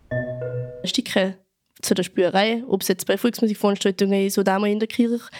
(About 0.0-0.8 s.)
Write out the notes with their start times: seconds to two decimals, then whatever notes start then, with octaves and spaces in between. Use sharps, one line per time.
0.11 B2 D#5
0.41 B4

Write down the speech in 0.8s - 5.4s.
ein Stückchen zu der Spülerei, ob es jetzt bei Volksmusikveranstaltungen ist oder auch mal in der Kirche